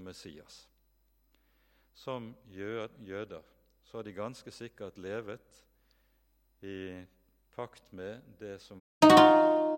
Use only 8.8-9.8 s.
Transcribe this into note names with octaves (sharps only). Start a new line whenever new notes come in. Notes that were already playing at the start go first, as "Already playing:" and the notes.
D#4
F#4
F4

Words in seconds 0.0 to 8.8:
Messias. Som jøder så har de ganske sikkert levet i pakt med det som